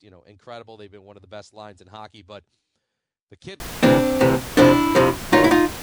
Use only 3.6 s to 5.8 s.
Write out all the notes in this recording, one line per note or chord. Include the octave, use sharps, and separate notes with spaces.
D2 C3 E3 C4 D4
D2 C3 E3
F2 C3 F3 D4 E4
F2 C3 F3
G2 D#3 F#3 D#4 F4
E4
D#4 F4